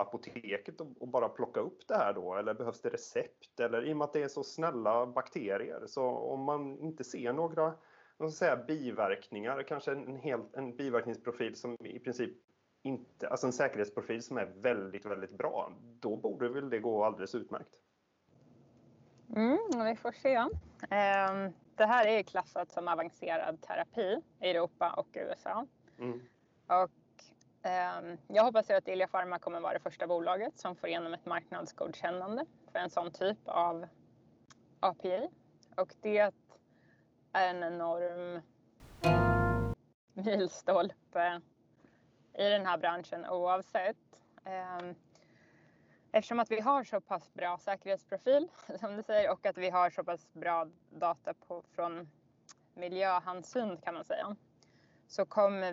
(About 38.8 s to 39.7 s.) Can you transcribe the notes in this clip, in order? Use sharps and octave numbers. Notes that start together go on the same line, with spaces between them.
G#1 E3 F3 A#3 F4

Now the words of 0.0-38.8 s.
apoteket och, och, bara plocka upp det här då? Eller behövs det recept? Eller i och med att det är så snälla bakterier, så om man inte ser några man säga, biverkningar, kanske en, helt, en biverkningsprofil som i princip inte, alltså en säkerhetsprofil som är väldigt, väldigt bra, då borde väl det gå alldeles utmärkt? Mm, vi får se. Ehm, det här är klassat som avancerad terapi i Europa och USA. Mm. Och eh, jag hoppas att Ilja Pharma kommer vara det första bolaget som får igenom ett marknadsgodkännande för en sån typ av API. Och det en enorm